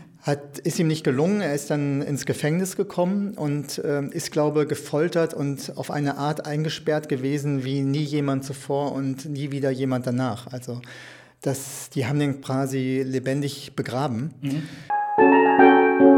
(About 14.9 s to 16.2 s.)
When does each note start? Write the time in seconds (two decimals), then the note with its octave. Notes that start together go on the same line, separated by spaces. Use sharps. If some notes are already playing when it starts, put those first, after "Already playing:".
Already playing: G#5
15.18 C#4 F#4 A4 A5
15.32 A#5
15.46 G#5
15.59 C#4 F#4 A4 G5
16.00 C#4 F#4 A4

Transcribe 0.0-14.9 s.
Hat, ist ihm nicht gelungen, er ist dann ins Gefängnis gekommen und ähm, ist, glaube gefoltert und auf eine Art eingesperrt gewesen wie nie jemand zuvor und nie wieder jemand danach. Also das, die haben den quasi lebendig begraben. Mhm.